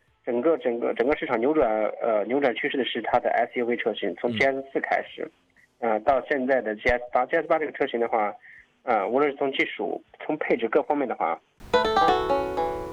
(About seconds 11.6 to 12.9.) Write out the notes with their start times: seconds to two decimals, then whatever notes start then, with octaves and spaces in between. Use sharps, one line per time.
11.73 A3 B4
11.85 A4
11.96 E3 G4
12.08 F#4 A4
12.30 C#4
12.57 E3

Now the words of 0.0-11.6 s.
整个整个整个市场扭转 呃扭转趋势的是它的 SUV 车型，从嗯。GS 四开始，呃到现在的 GS 八，GS 八这个车型的话，呃无论是从技术、从配置各方面的话，